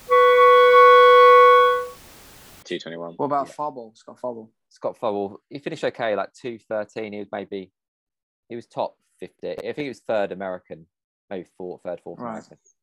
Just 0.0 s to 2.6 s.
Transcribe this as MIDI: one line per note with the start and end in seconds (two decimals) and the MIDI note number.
0.10 1.90 71
0.10 1.90 85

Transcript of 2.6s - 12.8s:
two twenty one. What about Yeah. Fauble? Scott Fauble. Scott Fauble, he finished okay, like 213. He was maybe, he was top 50. I think he was third American, maybe fourth, third, fourth Right.